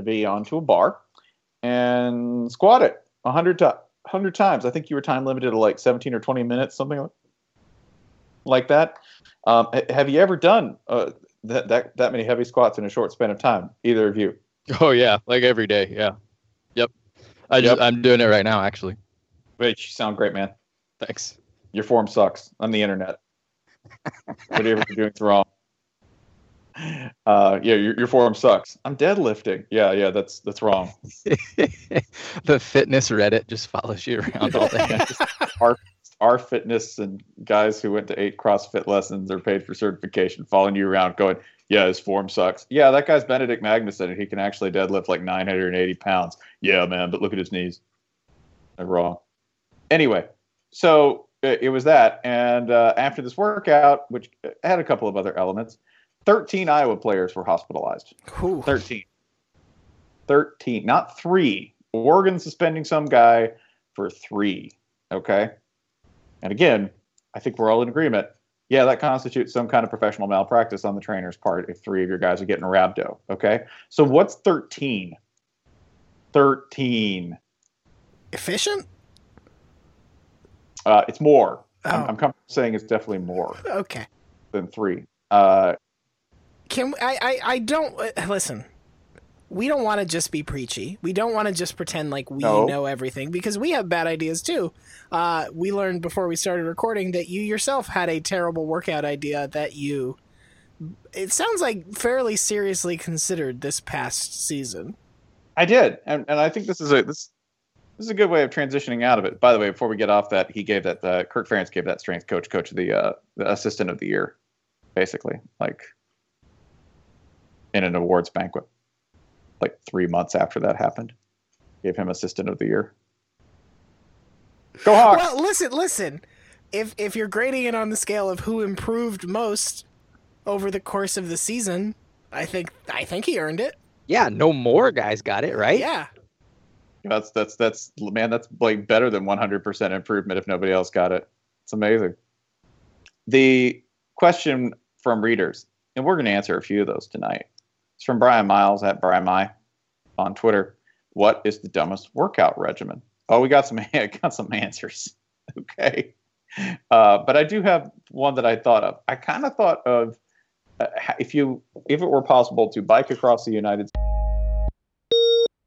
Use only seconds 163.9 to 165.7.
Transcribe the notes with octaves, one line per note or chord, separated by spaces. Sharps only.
G#1
A#4